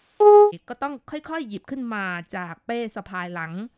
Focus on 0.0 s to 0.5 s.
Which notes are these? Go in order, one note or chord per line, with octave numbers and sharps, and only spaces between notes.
G#4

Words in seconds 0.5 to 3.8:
ก็ต้องค่อยๆ หยิบขึ้นมาจากเป้สะพายหลัง